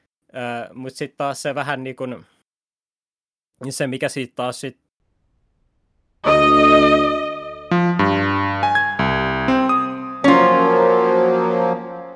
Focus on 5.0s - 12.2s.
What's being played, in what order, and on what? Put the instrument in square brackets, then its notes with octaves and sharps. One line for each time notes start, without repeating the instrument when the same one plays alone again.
[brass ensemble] D2 [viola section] D#5
[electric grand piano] F3
G2
G#5
G#6
C2
C4
D#6
[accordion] F3 F#3 A#3 [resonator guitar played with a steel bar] C#4 F4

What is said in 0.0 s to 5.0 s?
äh, mut sit taas se vähän niin kuin, se mikä siitä taas sit